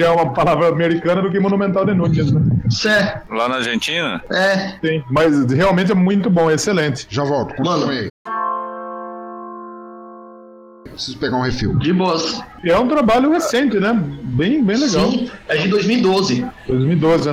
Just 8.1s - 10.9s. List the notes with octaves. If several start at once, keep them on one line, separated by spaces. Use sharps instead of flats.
A3 F4 C5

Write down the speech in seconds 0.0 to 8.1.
já é uma palavra americana, do que Monumental de Núñez, né? Cé. Lá na Argentina? É. Sim, mas realmente é muito bom, excelente. Já volto, continue aí.